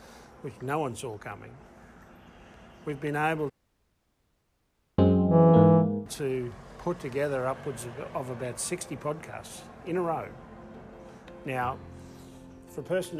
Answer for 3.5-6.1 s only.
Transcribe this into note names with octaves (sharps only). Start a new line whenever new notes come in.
F#2 G#3 C4
E3
G#2 A#3